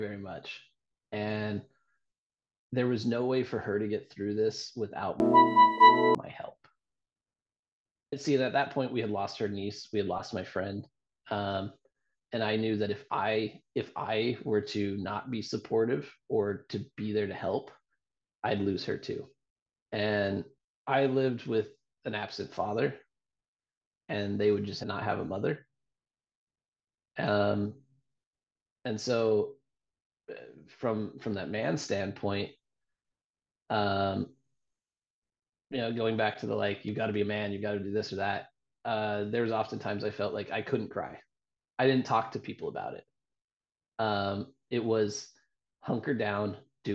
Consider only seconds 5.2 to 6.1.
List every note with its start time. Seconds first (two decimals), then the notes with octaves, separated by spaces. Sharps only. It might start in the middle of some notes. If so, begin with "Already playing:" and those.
Already playing: B2 A3 E4
5.33 B5
5.56 B5
5.79 B2 A3 E4 A4 B5